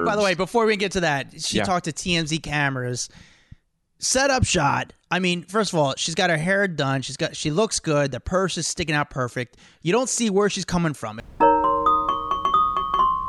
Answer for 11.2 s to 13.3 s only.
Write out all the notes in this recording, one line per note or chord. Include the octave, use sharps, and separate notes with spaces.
D#4 A#4 C#5 A#5
C6
D#6
C#6
C#6
C#6
D#6
C#6
C#6
C6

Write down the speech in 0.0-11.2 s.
Wait, by the way, before we get to that, she yeah. talked to TMZ cameras. Set up shot. I mean, first of all, she's got her hair done. She's got she looks good. The purse is sticking out perfect. You don't see where she's coming from.